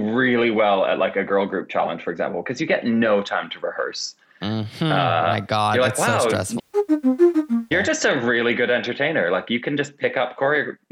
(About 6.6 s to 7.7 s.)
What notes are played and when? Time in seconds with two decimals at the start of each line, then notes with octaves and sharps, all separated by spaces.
6.74 G#4
6.88 D#4
7.03 C4
7.18 F4
7.34 D#4
7.49 A#3